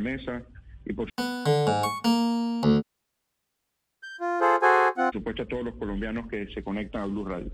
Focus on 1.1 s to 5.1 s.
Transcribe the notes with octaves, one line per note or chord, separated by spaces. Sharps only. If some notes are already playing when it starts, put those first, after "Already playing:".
B3
D3
G#2
C#6
A#3
D2
G6
F4
F4 G#4 A4 C5
F#4 G#4 A4 C5 G#5
C4 F4 F#5